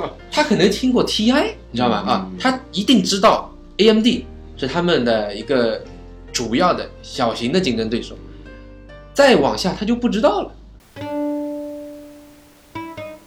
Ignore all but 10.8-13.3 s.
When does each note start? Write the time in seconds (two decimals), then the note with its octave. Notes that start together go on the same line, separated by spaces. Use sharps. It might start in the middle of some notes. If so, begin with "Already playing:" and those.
10.96 C#4
11.01 D4
12.75 E4
12.97 D#4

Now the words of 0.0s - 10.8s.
他可能听过 TI，你知道吧？啊，他一定知道 AMD 是他们的一个主要的小型的竞争对手。再往下，他就不知道了。